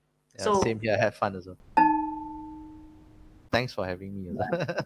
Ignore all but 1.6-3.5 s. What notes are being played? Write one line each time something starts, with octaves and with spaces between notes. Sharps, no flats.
D#4 A5